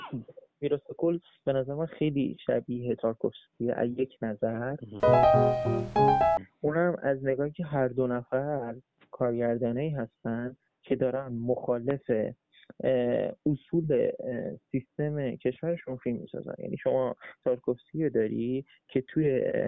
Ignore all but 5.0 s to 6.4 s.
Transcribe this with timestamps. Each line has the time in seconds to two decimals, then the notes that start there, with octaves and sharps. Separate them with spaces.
5.03 G#3 B4 D#5
5.07 B2
5.13 E5 G#5
5.23 D#5 G5
5.34 B2 G#3
5.65 A#2 G3
5.96 C#3 G#3 G#5
6.08 G5
6.21 E5 G#5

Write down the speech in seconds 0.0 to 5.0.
ویراستاپول به نظر من خیلی شبیه تارکوفسکی از یک نظر.